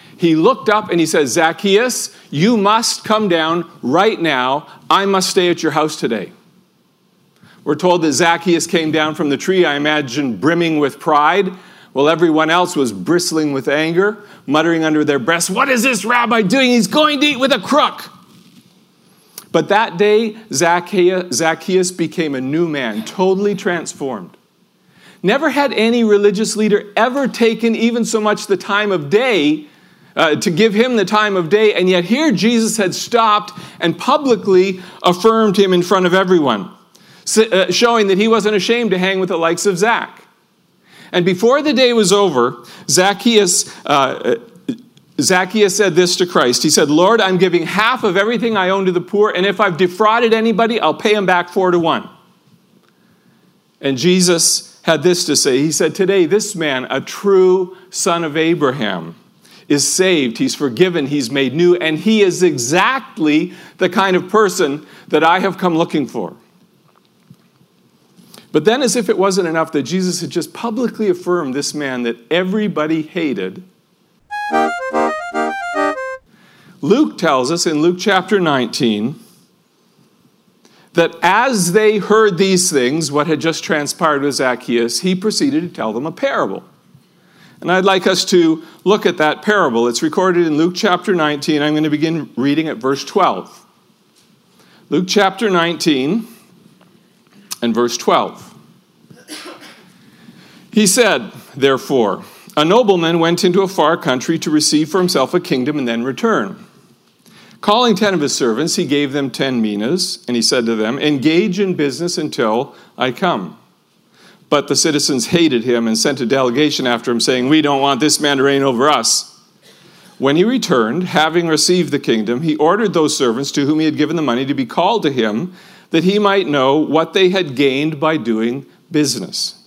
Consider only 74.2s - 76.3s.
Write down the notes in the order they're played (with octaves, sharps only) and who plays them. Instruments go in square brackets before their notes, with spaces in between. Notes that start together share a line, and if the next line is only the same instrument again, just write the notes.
[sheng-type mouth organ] G#5
A#3 D#4 G4 G5
F5
C5
A#3 D#4 G4 C5
D#5
F5
A#3 D#4 G4 F5
G5
F5
D4 G4 D#5
C5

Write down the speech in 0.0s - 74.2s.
he looked up, and he said, Zacchaeus, you must come down right now. I must stay at your house today. We're told that Zacchaeus came down from the tree, I imagine brimming with pride, while everyone else was bristling with anger, muttering under their breaths, What is this rabbi doing? He's going to eat with a crook. But that day, Zacchaeus became a new man, totally transformed. Never had any religious leader ever taken even so much the time of day uh, to give him the time of day, and yet here Jesus had stopped and publicly affirmed him in front of everyone, uh, showing that he wasn't ashamed to hang with the likes of Zach. And before the day was over, Zacchaeus, uh, Zacchaeus said this to Christ. He said, Lord, I'm giving half of everything I own to the poor, and if I've defrauded anybody, I'll pay him back four to one. And Jesus had this to say He said, Today, this man, a true son of Abraham, is saved, he's forgiven, he's made new, and he is exactly the kind of person that I have come looking for. But then, as if it wasn't enough that Jesus had just publicly affirmed this man that everybody hated,